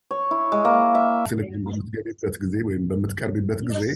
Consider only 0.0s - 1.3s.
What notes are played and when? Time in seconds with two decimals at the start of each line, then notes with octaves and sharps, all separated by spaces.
0.11 C#5
0.31 E4
0.52 G#3
0.65 A#3
0.95 E5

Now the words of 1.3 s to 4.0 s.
ቴሌቪዥን በምትገቢበት ጊዜ ወይም በምትቀርቢበት ጊዜ